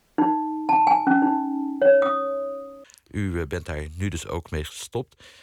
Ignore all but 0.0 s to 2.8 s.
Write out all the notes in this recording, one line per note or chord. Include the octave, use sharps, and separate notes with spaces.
D#4
A5
G#5
C#4
D#4
C#5
D#6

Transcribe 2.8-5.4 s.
U uh, bent daar nu dus ook mee gestopt.